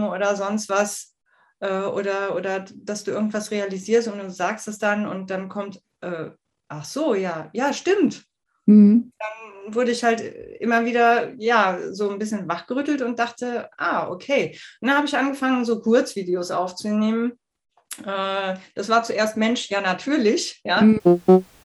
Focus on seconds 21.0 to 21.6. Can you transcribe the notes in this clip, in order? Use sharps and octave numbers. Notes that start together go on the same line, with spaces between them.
F3
F#3